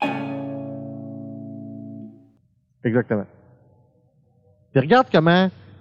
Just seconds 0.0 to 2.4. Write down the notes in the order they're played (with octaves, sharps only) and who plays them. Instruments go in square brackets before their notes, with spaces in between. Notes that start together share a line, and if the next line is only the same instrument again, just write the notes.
[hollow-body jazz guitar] A2 C#3 A3 C#4 D5 G#5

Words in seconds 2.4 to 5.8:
Exactement. Puis regarde comment,